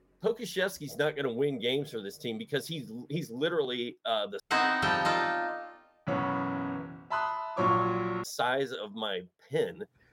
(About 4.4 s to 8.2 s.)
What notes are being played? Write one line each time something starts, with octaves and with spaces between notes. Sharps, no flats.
B3 C4 D#4 E4 C5 F#5
F3 G3 A4 G5
D#4 F4 A4 D5
F#1 B1 C#3 E3 B3 C#5
E5 A5 B5 C6 D#6 F#6
A#1 A#2 F#3 C#5 C#6 D6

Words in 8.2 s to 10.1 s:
size of my pen